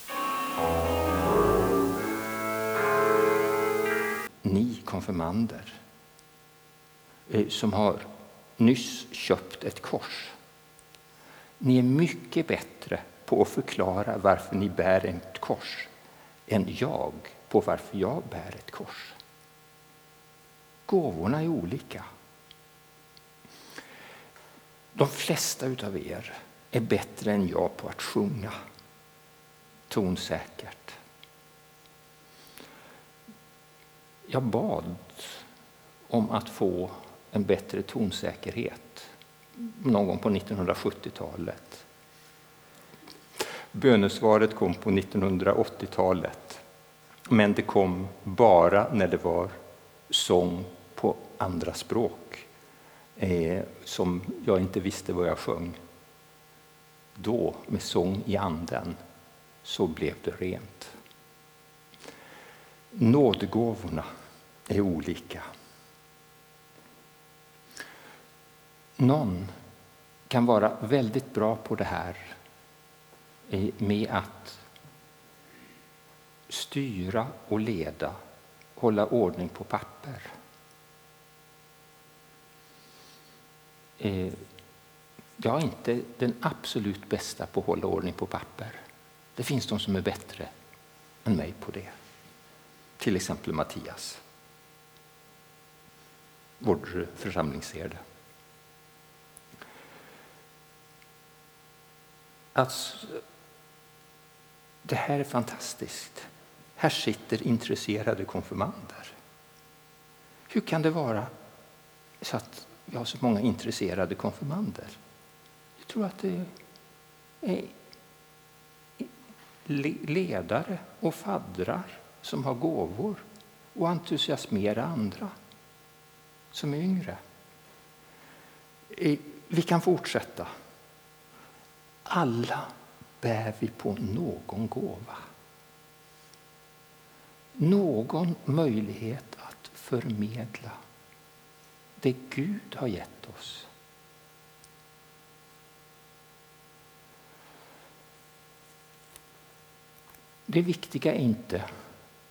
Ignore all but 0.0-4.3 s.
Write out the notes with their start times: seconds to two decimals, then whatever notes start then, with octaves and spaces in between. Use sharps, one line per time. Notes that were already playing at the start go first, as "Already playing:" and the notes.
0.10 C4 C#5
0.58 E2
0.86 D#4
1.07 F#2 D6
1.25 G#1 A2 G4
1.96 A2 A3
2.74 D3 F3 G#3 G#4
3.86 A#3 G4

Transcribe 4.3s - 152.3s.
ni konfirmander eh, som har nyss köpt ett kors. Ni är mycket bättre på att förklara varför ni bär ett kors än jag på varför jag bär ett kors. Gåvorna är olika. De flesta av er är bättre än jag på att sjunga tonsäkert. Jag bad om att få en bättre tonsäkerhet någon gång på 1970-talet. Bönesvaret kom på 1980-talet, men det kom bara när det var sång på andra språk eh, som jag inte visste vad jag sjöng. Då, med sång i anden, så blev det rent. Nådgåvorna är olika. Någon kan vara väldigt bra på det här eh, med att styra och leda, hålla ordning på papper. Eh, jag är inte den absolut bästa på att hålla ordning på papper. Det finns de som är bättre än mig på det. Till exempel Mattias, vår församlingsherde. Alltså, det här är fantastiskt. Här sitter intresserade konfirmander. Hur kan det vara så att vi har så många intresserade konfirmander? Jag tror att det är ledare och faddrar som har gåvor och entusiasmera andra som är yngre. Eh, vi kan fortsätta. Alla bär vi på någon gåva. Någon möjlighet att förmedla det Gud har gett oss. Det viktiga är inte